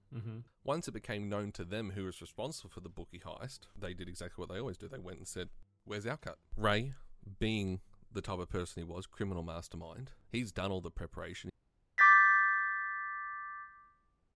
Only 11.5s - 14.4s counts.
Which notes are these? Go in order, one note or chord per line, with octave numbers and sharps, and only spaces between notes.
D6 G6 A6 B6